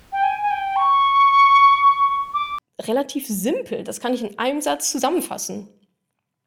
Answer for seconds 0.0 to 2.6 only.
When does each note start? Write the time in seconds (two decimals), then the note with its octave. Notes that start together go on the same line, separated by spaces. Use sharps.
0.12 G5
0.23 G#5
0.41 G#5
0.51 G5
0.76 C#6
2.34 D6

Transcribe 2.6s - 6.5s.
relativ simpel. Das kann ich in einem Satz zusammenfassen.